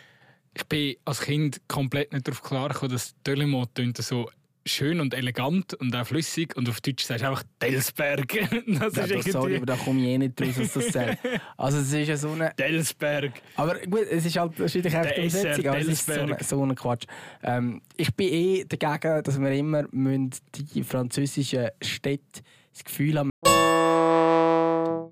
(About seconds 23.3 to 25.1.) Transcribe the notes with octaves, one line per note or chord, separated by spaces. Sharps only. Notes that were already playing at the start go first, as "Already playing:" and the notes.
E3 C#5 A5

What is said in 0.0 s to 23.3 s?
Ich bin als Kind komplett nicht darauf klar gekommen, dass Dölemont so schön und elegant und auch flüssig und auf Deutsch sagst du einfach Delsberg. Das Ja, ist das, sorry, aber da komme ich eh nicht draus, was das sagt. Also es ist ja so eine... Delsberg. Aber gut, es ist halt wahrscheinlich einfach die Umsetzung, aber es ist so Delsberg. ein so eine Quatsch. Ähm, ich bin eh dagegen, dass wir immer müssen die französischen Städte das Gefühl haben,